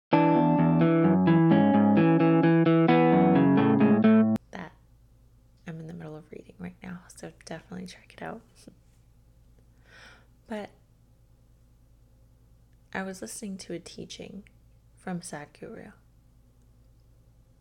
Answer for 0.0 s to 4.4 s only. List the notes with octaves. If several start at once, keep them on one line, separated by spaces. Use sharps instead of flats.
E3 D4
E2
E2
E3
F#2
E3
G#2 C#4
G#2
E3
E3
E3
E3
E3 B3
F#2
C#3
A2 A3
A2 G#3
A2 A3